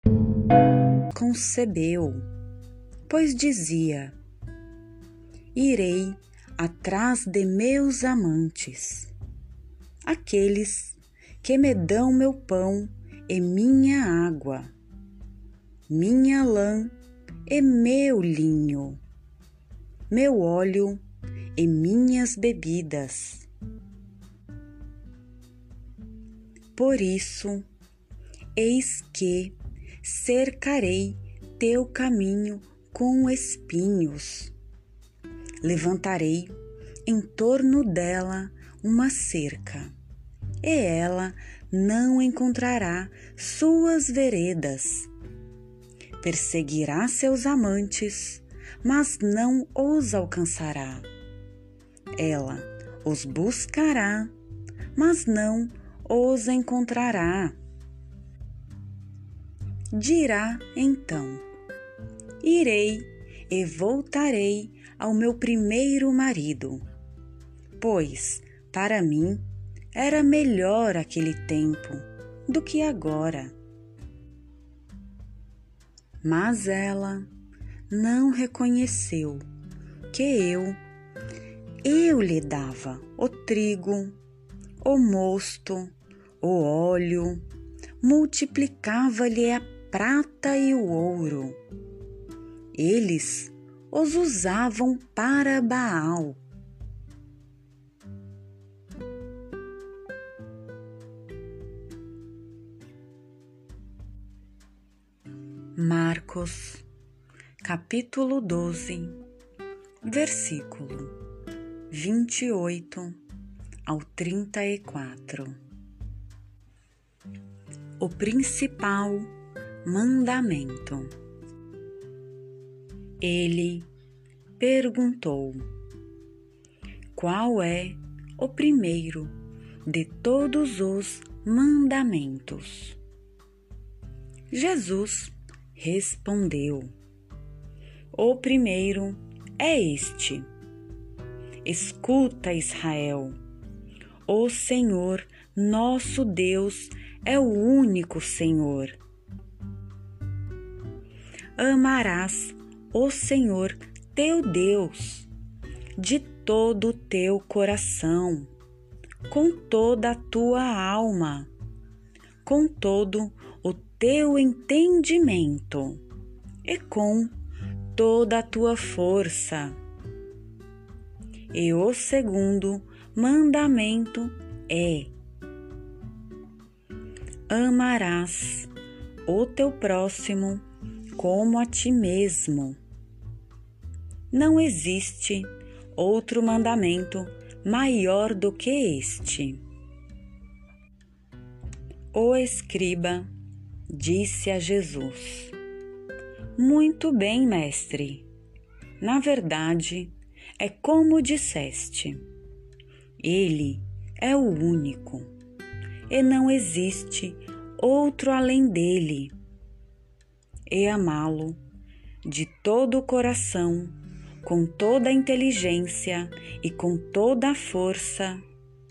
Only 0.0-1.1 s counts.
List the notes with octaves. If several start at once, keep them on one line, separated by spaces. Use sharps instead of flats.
F#1 G#2 A3
C3 G#3 D#4 B4 F5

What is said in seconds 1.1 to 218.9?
concebeu, pois dizia: Irei atrás de meus amantes, aqueles que me dão meu pão e minha água, minha lã e meu linho, meu óleo e minhas bebidas. Por isso, Eis que cercarei teu caminho com espinhos. Levantarei em torno dela uma cerca, e ela não encontrará suas veredas. Perseguirá seus amantes, mas não os alcançará. Ela os buscará, mas não os encontrará dirá então: Irei e voltarei ao meu primeiro marido, pois para mim era melhor aquele tempo do que agora. Mas ela não reconheceu que eu, eu lhe dava o trigo, o mosto, o óleo, multiplicava-lhe a prata e o ouro. Eles os usavam para Baal. Marcos, capítulo 12, versículo 28 ao 34. O principal mandamento. Ele perguntou: Qual é o primeiro de todos os mandamentos? Jesus respondeu: O primeiro é este: Escuta, Israel. O Senhor, nosso Deus, é o único Senhor amarás o Senhor teu Deus de todo o teu coração, com toda a tua alma, com todo o teu entendimento e com toda a tua força. E o segundo mandamento é: amarás o teu próximo como a ti mesmo. Não existe outro mandamento maior do que este. O escriba disse a Jesus: Muito bem, mestre. Na verdade, é como disseste. Ele é o único, e não existe outro além dele. E amá-lo de todo o coração com toda a inteligência e com toda a força,